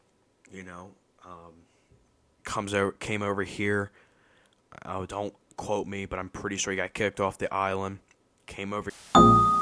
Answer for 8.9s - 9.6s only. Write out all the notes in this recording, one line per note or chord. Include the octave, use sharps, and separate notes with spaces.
A#1 A#2 F3 G#3 C4 D#6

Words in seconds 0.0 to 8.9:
You know, um, comes over, came over here. Oh, don't quote me, but I'm pretty sure he got kicked off the island. Came over